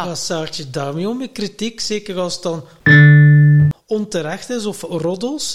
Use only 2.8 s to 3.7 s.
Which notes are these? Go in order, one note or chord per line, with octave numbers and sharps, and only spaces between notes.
D3 A6